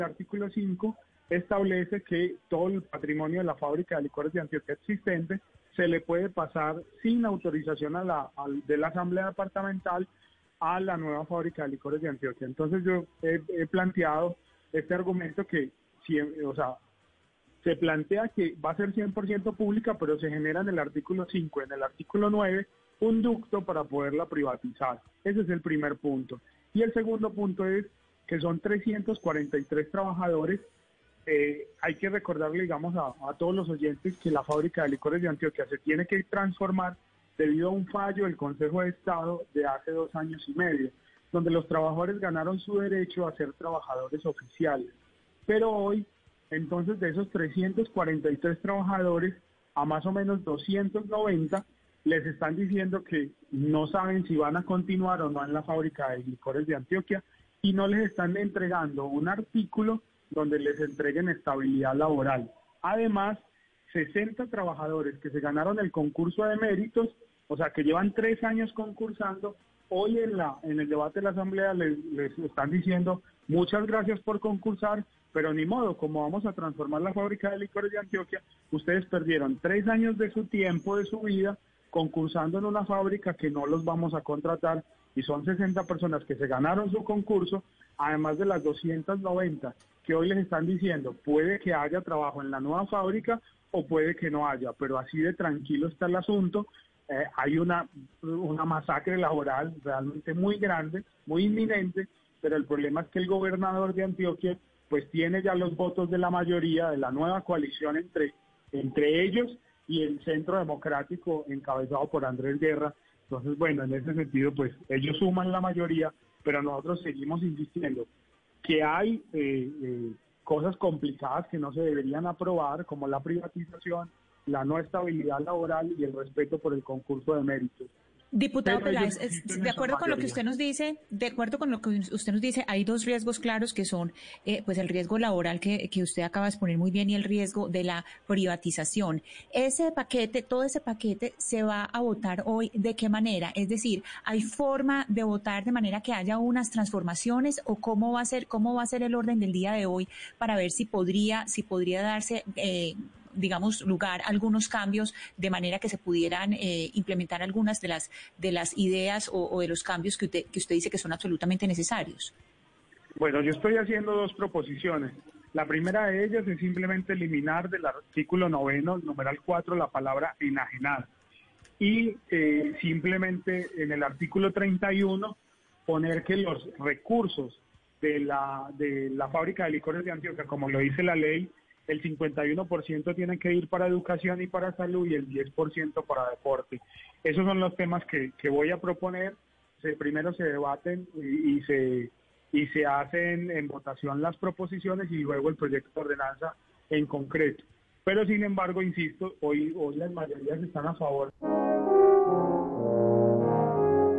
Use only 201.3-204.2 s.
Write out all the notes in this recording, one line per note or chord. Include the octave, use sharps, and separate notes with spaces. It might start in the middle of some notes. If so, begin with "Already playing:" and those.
E3 G#3 B3 C#4 D#4
F#4 G4
F2 C#3 E3 F3
A#2 G#3
G#2 D#3 A#3
F#2 G#4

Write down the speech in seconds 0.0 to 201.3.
artículo 5 establece que todo el patrimonio de la fábrica de licores de Antioquia existente se le puede pasar sin autorización a la, de la Asamblea Departamental a la nueva fábrica de licores de Antioquia. Entonces yo he, planteado este argumento que, o sea, se plantea que va a ser 100% pública, pero se genera en el artículo 5, en el artículo 9, un ducto para poderla privatizar. Ese es el primer punto. Y el segundo punto es que son 343 trabajadores. Eh, hay que recordarle, digamos, a, todos los oyentes que la fábrica de licores de Antioquia se tiene que transformar debido a un fallo del Consejo de Estado de hace dos años y medio, donde los trabajadores ganaron su derecho a ser trabajadores oficiales. Pero hoy, entonces, de esos 343 trabajadores, a más o menos 290 les están diciendo que no saben si van a continuar o no en la fábrica de licores de Antioquia y no les están entregando un artículo donde les entreguen estabilidad laboral. Además, 60 trabajadores que se ganaron el concurso de méritos, o sea, que llevan tres años concursando, hoy en, la, en el debate de la Asamblea les, les están diciendo muchas gracias por concursar, pero ni modo, como vamos a transformar la fábrica de licores de Antioquia, ustedes perdieron tres años de su tiempo, de su vida, concursando en una fábrica que no los vamos a contratar y son 60 personas que se ganaron su concurso, además de las 290 que hoy les están diciendo, puede que haya trabajo en la nueva fábrica o puede que no haya, pero así de tranquilo está el asunto. Eh, hay una, una masacre laboral realmente muy grande, muy inminente, pero el problema es que el gobernador de Antioquia pues tiene ya los votos de la mayoría de la nueva coalición entre, entre ellos y el Centro Democrático encabezado por Andrés Guerra. Entonces, bueno, en ese sentido, pues ellos suman la mayoría, pero nosotros seguimos insistiendo que hay eh, eh, cosas complicadas que no se deberían aprobar, como la privatización, la no estabilidad laboral y el respeto por el concurso de méritos. Diputado Peláez, de acuerdo con lo que usted nos dice, de acuerdo con lo que usted nos dice, hay dos riesgos claros que son, eh, pues el riesgo laboral que, que usted acaba de exponer muy bien y el riesgo de la privatización. Ese paquete, todo ese paquete se va a votar hoy. ¿De qué manera? Es decir, ¿hay forma de votar de manera que haya unas transformaciones o cómo va a ser, cómo va a ser el orden del día de hoy para ver si podría, si podría darse eh, digamos, lugar algunos cambios de manera que se pudieran eh, implementar algunas de las, de las ideas o, de los cambios que usted, que usted dice que son absolutamente necesarios? Bueno, yo estoy haciendo dos proposiciones. La primera de ellas es simplemente eliminar del artículo noveno, numeral 4, la palabra enajenar. Y eh, simplemente en el artículo 31 poner que los recursos de la, de la fábrica de licores de Antioquia, como lo dice la ley, el 51% tiene que ir para educación y para salud y el 10% para deporte. Esos son los temas que, voy a proponer. Primero se debaten y, se, y se hacen en votación las proposiciones y luego el proyecto de ordenanza en concreto. Pero sin embargo, insisto, hoy, hoy las mayorías están a favor